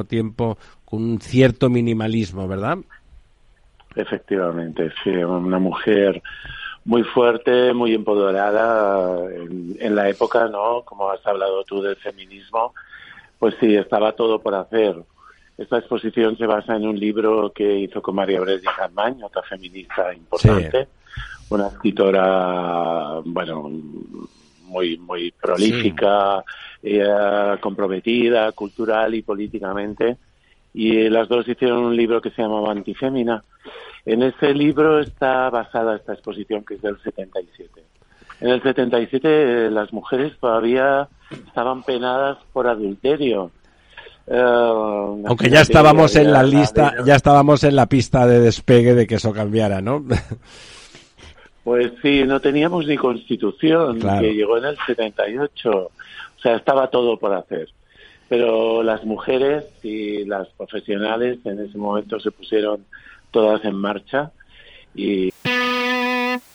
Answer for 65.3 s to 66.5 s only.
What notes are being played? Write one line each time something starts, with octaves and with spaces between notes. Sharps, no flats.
B3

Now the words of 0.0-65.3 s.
tiempo con un cierto minimalismo, ¿verdad? Efectivamente, sí, una mujer muy fuerte, muy empoderada en, en la época, ¿no? Como has hablado tú del feminismo, pues sí, estaba todo por hacer. Esta exposición se basa en un libro que hizo con María Brescia Carmañ, otra feminista importante, una escritora, bueno, muy muy prolífica, ella comprometida cultural y políticamente. Y las dos hicieron un libro que se llamaba Antifémina. En ese libro está basada esta exposición que es del 77. En el 77 eh, las mujeres todavía estaban penadas por adulterio. Eh, Aunque ya estábamos en la lista, ya estábamos en la pista de despegue de que eso cambiara, ¿no? Pues sí, no teníamos ni constitución, Claro. que llegó en el 78. O sea, estaba todo por hacer. Pero las mujeres y las profesionales en ese momento se pusieron todas en marcha y